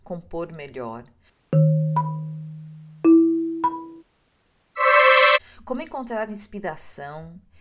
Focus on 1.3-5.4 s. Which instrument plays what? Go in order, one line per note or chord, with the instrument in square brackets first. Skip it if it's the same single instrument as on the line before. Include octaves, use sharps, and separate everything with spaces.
[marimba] D#3
B5
E4
B5
[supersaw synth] C5 D5 C6 C#6 E6 B6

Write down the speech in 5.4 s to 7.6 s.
como encontrar inspiração.